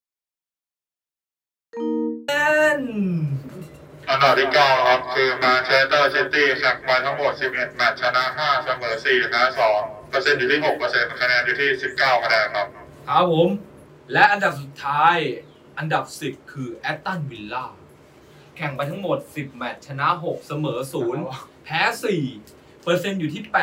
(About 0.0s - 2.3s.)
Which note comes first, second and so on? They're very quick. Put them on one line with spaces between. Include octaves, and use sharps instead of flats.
A#4 A#3 D#4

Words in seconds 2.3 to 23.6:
น อันดับที่9ครับคือแมนเชสเตอร์ซิตี้แข่งไปทั้งหมด 11 แมตช์ชนะ 5 เสมอ 4 แพ้ 2 เปอร์เซ็นต์อยู่ที่ 6 เปอร์เซ็นต์คะแนนอยู่ที่ 19 คะแนนครับ ครับผมและอันดับสุดท้าย อันดับ 10 คือแอตตันวิลล่า แข่งไปทั้งหมด 10 แมตช์ชนะ 6 เสมอ 0 แพ้ 4 เปอร์เซ็นต์อยู่ที่